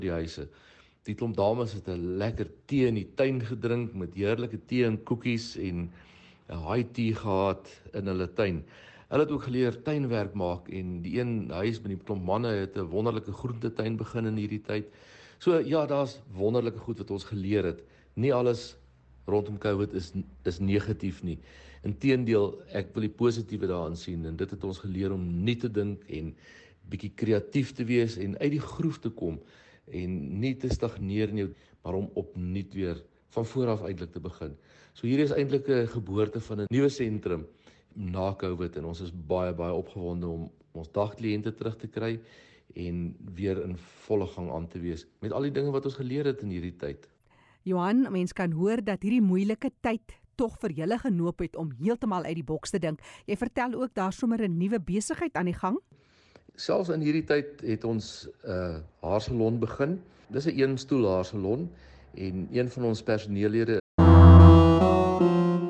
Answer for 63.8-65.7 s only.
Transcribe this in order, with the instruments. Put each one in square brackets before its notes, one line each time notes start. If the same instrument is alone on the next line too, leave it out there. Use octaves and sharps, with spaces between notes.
[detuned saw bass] F2 [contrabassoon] E3
[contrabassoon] E3
F#3
F3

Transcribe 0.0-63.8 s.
die huise. Die klomp dames het 'n lekker tee in die tuin gedrink met heerlike tee en koekies en 'n high tea gehad in hulle tuin. Hulle het ook geleer tuinwerk maak en die een huis met die klomp manne het 'n wonderlike groentetuin begin in hierdie tyd. So ja, daar's wonderlike goed wat ons geleer het. Nie alles rondom COVID is is negatief nie. Inteendeel, ek wil die positiewe daarin sien en dit het ons geleer om nie te dink en bietjie kreatief te wees en uit die groef te kom en nie te stagneer nie, maar om opnuut weer van voor af eintlik te begin. So hier is eintlik 'n geboorte van 'n nuwe sentrum na Covid en ons is baie baie opgewonde om ons dagkliënte terug te kry en weer in volle gang aan te wees met al die dinge wat ons geleer het in hierdie tyd. Johan, mens kan hoor dat hierdie moeilike tyd tog vir julle genoop het om heeltemal uit die boks te dink. Jy vertel ook daar sommer 'n nuwe besigheid aan die gang. Selfs in hierdie tyd het ons 'n uh, haarsalon begin. Dis 'n een stoel haarsalon en een van ons personeellede